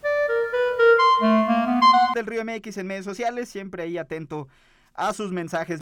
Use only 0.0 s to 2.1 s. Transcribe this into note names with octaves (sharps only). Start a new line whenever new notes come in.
D5
A#4
B4
A#4
C6
A3
A#3
B3
C6
F#5